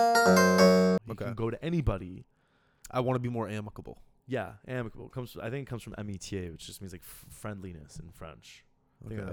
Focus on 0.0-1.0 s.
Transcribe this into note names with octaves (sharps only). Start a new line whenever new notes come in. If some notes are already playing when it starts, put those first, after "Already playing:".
Already playing: A#3
A#4
F#2
C5
F#2 C#5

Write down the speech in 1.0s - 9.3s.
He Okay. can go to anybody. I want to be more amicable. Yeah, amicable comes. I think it comes from amitié, which just means like f- friendliness in French. I think of Okay.